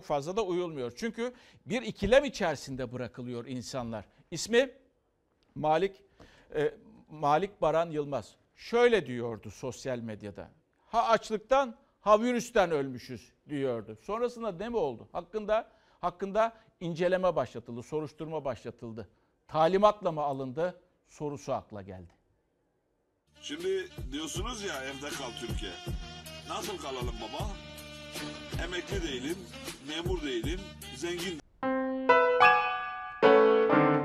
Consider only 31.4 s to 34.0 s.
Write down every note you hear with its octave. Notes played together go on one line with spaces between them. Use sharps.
C4
B4 E5 B5
F#5 G#5 D6 G#6 D#7 E7
A3 C#4 B4 C#5 F#5
D3 D#3 C4 D4